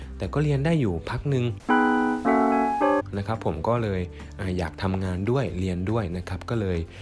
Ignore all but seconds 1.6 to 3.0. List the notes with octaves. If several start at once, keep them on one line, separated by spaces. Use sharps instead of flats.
B3 D#4 G#4 G5 B5 F#6
A#3 C#4 F#4 A4 E5 F#5
G#5
D4 G4 C5 C#5